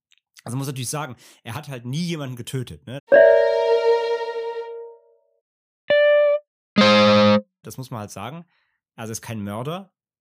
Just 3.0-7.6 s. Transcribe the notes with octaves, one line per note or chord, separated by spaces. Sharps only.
A#4 C#5 D5 E5
D5
G#3 C5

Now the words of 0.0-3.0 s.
Also man muss natürlich sagen, er hat halt nie jemanden getötet, ne?